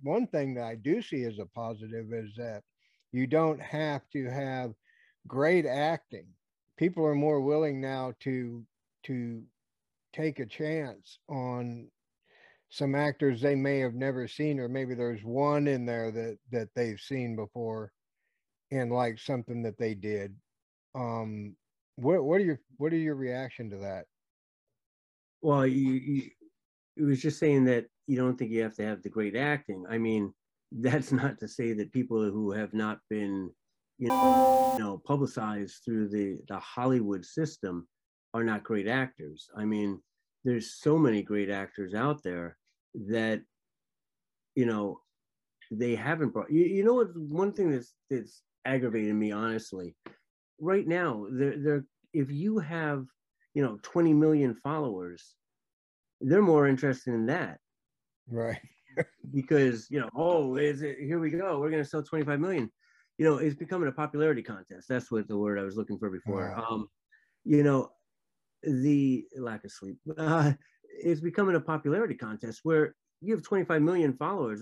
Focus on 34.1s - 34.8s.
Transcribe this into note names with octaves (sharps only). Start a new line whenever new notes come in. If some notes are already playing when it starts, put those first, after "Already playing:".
Already playing: C4 D5 G5 B5
C4